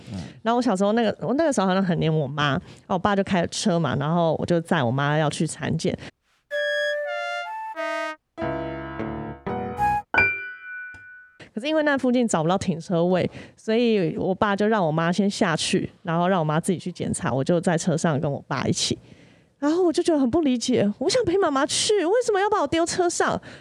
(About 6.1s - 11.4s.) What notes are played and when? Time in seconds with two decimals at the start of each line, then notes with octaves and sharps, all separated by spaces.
6.52 D5 G#6
7.06 F5
7.44 A5
7.76 D#4 E5
8.38 C#2 E4
8.99 D2 A2
9.47 F1 A#2 G3 F#5
9.79 B1 G#5
10.14 F#6 D7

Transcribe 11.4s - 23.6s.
可是因为那附近找不到停车位，所以我爸就让我妈先下去，然后让我妈自己去检查。我就在车上跟我爸一起，然后我就觉得很不理解，我想陪妈妈去，为什么要把我丢车上？